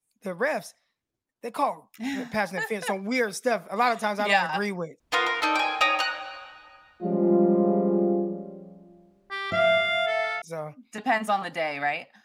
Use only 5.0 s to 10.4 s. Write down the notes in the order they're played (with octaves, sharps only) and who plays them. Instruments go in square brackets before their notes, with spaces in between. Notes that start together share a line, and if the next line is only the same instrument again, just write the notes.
[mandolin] B3 F4 A#4
A#4
D4 D#4 A4
G5 G#5
C#5 G5 A#5 D#6
A#5 F#6
[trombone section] F3 G3 G#3 C#4 F4
[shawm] G4
[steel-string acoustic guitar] E5 [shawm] F5
[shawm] A4